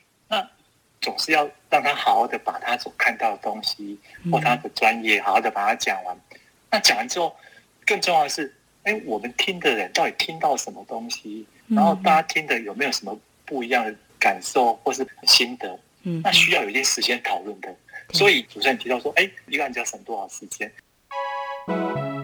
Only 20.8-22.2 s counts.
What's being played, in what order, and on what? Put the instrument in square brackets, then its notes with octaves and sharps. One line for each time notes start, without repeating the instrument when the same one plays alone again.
[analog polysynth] C#5 G#5 B5
F#3 G#3 E4 B4 E5 F#5
C#3 E5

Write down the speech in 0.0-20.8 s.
那。总是要让他好好的把他所看到的东西或他的专业好好的把它讲完。那讲完之后，更重要的是，哎，我们听的人到底听到什么东西？然后大家听的有没有什么不一样的感受或是心得？嗯，那需要有一些时间讨论的。所以主持人提到说，哎，一个案子要审多少时间？